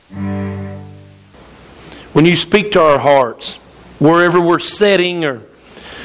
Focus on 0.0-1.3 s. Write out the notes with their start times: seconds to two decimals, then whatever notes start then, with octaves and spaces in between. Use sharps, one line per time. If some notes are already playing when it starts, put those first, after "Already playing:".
0.11 G2 D3 G3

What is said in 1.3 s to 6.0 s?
When you speak to our hearts, wherever we're sitting or